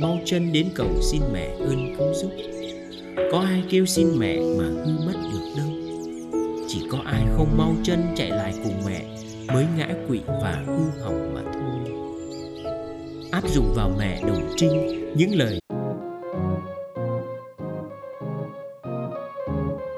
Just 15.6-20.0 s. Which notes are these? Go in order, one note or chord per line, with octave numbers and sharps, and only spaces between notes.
C3 F3 G#3 D#4
F4
C5
F#2 D#3 F#3 C#5
A#2 F3 C4 C5
G#2 D#3 F#3 C4 D#4 C5
C#5
C5
C#5
C3 D#3 G#3
C3 F3 A#3 D#5
D#5
C#5
C5
D#2 C#3 G#3 C#5
C5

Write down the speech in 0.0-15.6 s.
mau chân đến cầu xin mẹ ơn cứu giúp. Có ai kêu xin mẹ mà hư mất được đâu. Chỉ có ai không mau chân chạy lại cùng mẹ mới ngã quỵ và hư hỏng mà thôi. Áp dụng vào mẹ đồng trinh những lời